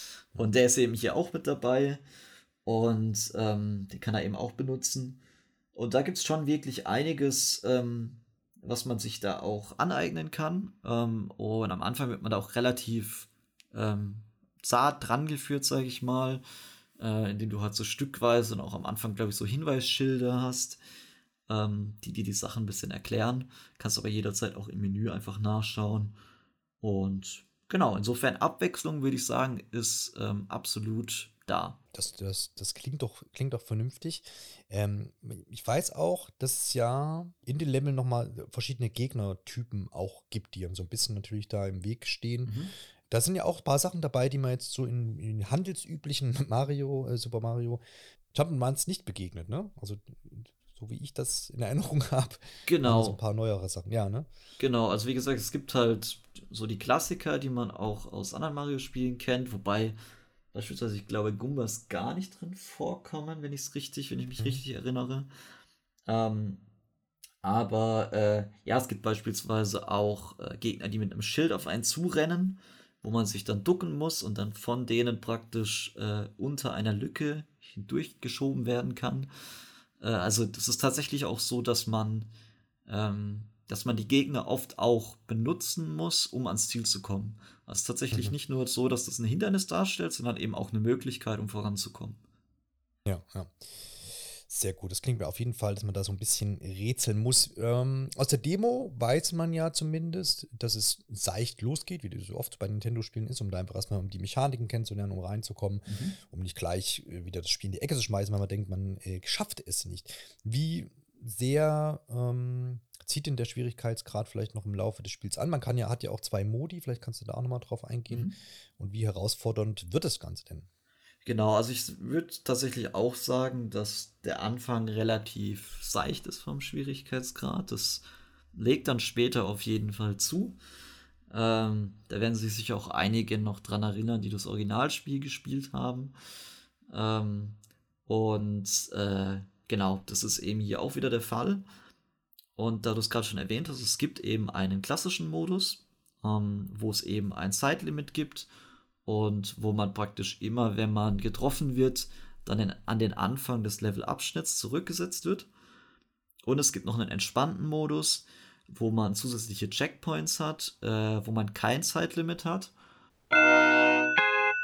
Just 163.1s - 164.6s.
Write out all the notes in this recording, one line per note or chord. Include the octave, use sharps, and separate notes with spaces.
B2 D#4 F5 F#6 E7
G#4 C5 G#5